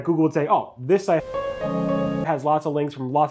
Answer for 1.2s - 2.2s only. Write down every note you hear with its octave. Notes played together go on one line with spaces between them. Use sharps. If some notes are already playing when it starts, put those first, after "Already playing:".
Already playing: C5
C#5
D3 F3 G#3 C#4 D#5
C#5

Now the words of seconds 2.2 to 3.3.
has lots of links from lots